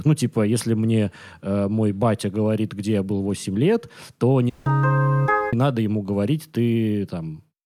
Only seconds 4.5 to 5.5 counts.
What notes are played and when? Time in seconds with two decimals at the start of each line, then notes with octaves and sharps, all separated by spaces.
4.66 C#3 D#4 A#5
4.83 C5
5.28 G#4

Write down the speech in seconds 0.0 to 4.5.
Ну, типа, если мне э, мой батя говорит, где я был 8 лет, то не